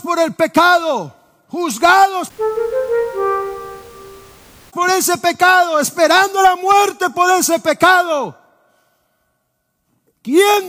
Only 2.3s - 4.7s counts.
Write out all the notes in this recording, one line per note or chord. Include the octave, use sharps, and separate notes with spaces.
A4
A#4
C5
A#4
G4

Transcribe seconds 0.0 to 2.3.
por el pecado, juzgados